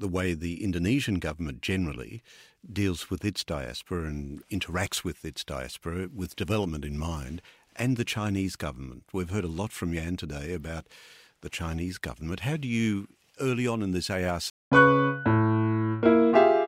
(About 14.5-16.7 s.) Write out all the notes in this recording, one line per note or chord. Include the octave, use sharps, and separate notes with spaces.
C#3 B4 C#6 F#6
A2
A#3 E4
F4 G4 G#4 E5 F5